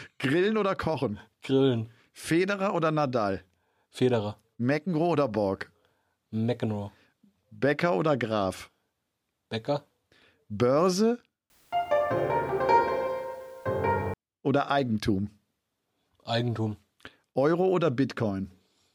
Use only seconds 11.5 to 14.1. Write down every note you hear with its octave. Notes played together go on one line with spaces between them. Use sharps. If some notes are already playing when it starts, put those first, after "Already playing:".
F5
D5
D2 C3 F3 C5
A#4
G4
C5
A#4
C5
G1 F2 C3 C5
A#4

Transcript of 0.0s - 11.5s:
Grillen oder Kochen? Grillen. Federer oder Nadal? Federer. Meckenroe oder Borg? McEnroe. Becker oder Graf? Becker. Börse